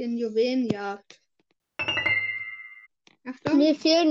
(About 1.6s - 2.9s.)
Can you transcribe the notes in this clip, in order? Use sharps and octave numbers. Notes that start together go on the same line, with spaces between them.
E7
F7
B6
C7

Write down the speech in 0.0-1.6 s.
in Juwelenjagd.